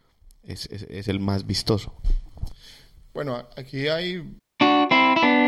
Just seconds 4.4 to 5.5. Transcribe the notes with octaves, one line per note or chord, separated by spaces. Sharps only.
D4 F#4
C4 E4
E4
B3 D4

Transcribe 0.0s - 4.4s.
es, es el más vistoso. Bueno, aquí hay